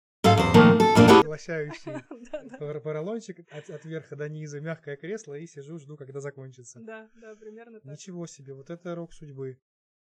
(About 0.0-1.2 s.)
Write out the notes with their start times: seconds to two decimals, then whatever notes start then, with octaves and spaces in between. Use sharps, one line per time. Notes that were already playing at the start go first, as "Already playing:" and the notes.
0.24 G#2 A4 C5 F5
0.38 E2 C5
0.54 A#2 D#3 F3 A3 A#3
0.80 A4
0.95 F2 A#2 A#3 D4
1.08 E4 G4 G#4 C#5 F#5 A5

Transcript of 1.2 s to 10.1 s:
Поглощающий поролончик от, от верха до низа, мягкое кресло, и сижу, жду, когда закончится. Да, да, примерно так. Ничего себе, вот это рок судьбы.